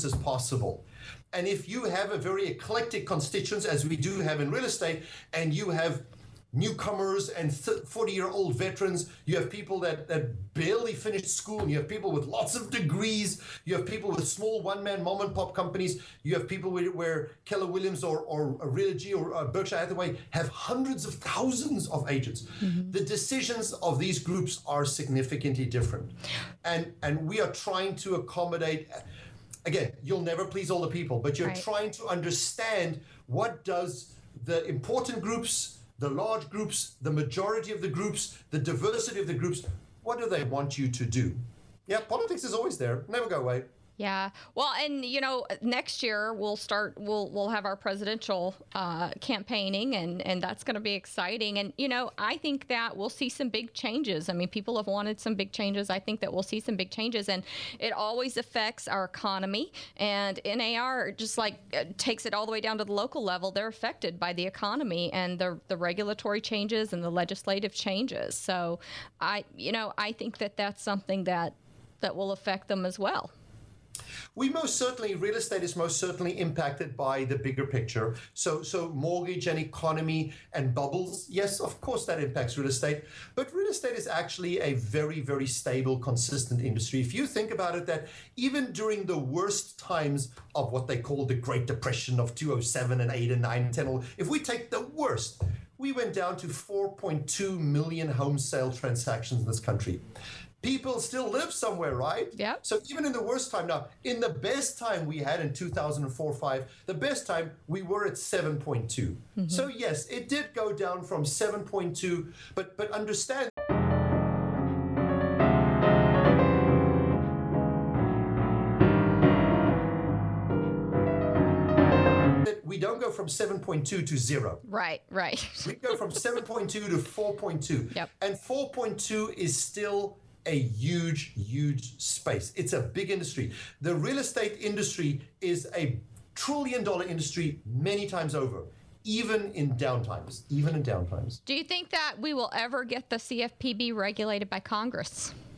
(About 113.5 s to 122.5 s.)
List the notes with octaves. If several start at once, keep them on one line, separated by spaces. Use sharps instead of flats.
D5
F1 F2 C3 D#3 G#3 D#5
D5
F1 F2 C3 D#3 G#3
F2 C#3 F#3
F2 C#3 F#3 D5
C#5
D5
D2 C3 F3 G#3 E5
D2 C3 F3 G#3 D#5
C#5
F2 C#3 E3 G3 D5
C5
F#4
F2 C#3 E3 G3
D#2 C#3 E3 G#3
D#2 C#3 E3 G#3 D#4
A#1 A2 F#3
A#1 A2 F#3
A1 G2 D#3 G3
A1 G2 D#3 G3 D#4
E4
F4
G#1 G#2 E3
G#1 G#2 E3
G1 G2 E3 G3 A#4
G1 G2 E3 G3 B4
E5
D#5
G1 F#2 D#3 F#3 D#5
D#5
G1 F#2 D#3 F#3 D5
C5
C5
G1 C#3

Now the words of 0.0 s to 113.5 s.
as possible. And if you have a very eclectic constituents, as we do have in real estate, and you have newcomers and 40 year old veterans. You have people that, that barely finished school. And you have people with lots of degrees. You have people with small one man mom and pop companies. You have people where, where Keller Williams or, or Realogy or uh, Berkshire Hathaway have hundreds of thousands of agents. The decisions of these groups are significantly different. And, and we are trying to accommodate again, you'll never please all the people, but you're Right. trying to understand what does the important groups, the large groups, the majority of the groups, the diversity of the groups, what do they want you to do? Yeah, politics is always there, never go away. Yeah. Well, and you know, next year we'll start. We'll we'll have our presidential uh, campaigning, and and that's going to be exciting. And you know, I think that we'll see some big changes. I mean, people have wanted some big changes. I think that we'll see some big changes, and it always affects our economy. And NAR just like uh, takes it all the way down to the local level. They're affected by the economy and the the regulatory changes and the legislative changes. So, I you know, I think that that's something that that will affect them as well. We most certainly, real estate is most certainly impacted by the bigger picture. So, so mortgage and economy and bubbles, yes, of course that impacts real estate. But real estate is actually a very, very stable, consistent industry. If you think about it, that even during the worst times of what they call the Great Depression of 2007 and 8 and 9 and 10, if we take the worst, we went down to 4.2 million home sale transactions in this country. People still live somewhere, right? Yeah. So even in the worst time now, in the best time we had in 2004 5, the best time we were at 7.2. Mm-hmm. So yes, it did go down from 7.2, but but understand